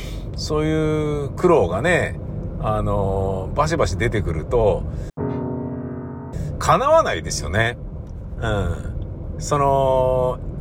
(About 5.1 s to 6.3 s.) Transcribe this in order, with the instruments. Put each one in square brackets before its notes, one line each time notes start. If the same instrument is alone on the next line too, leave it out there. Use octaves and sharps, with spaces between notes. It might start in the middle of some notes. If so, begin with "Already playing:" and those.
[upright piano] F#1 E2 B2